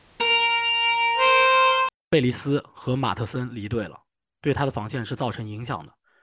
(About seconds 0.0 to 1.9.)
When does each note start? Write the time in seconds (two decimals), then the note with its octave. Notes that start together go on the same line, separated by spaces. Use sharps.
0.21 A#4
1.18 C5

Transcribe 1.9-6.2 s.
贝利斯和马特森离队了，对他的防线是造成影响的。